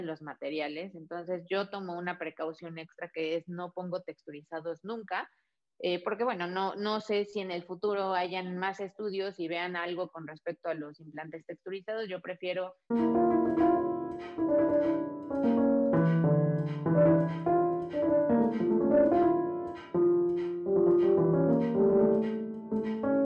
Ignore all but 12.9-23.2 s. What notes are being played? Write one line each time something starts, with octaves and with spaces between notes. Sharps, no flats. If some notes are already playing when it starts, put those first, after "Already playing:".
Already playing: A#3
E4
F4
E4
E4
E4
F4
F4
E4
D4
E4
D4
E4
C#4
A#3
C#4
E3
D3
E3
D4
E4
F4
D4
E4
D4
A#3
A3
F3
A3
C#4
D4
E4
F4
E4
F3
G3
F3
F3
G3
E3
C#4
A#3
G3
A3
G3
A3
A3
C#4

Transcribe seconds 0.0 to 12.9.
los materiales. Entonces, yo tomo una precaución extra que es no pongo texturizados nunca, eh, porque bueno, no, no sé si en el futuro hayan más estudios y vean algo con respecto a los implantes texturizados. Yo prefiero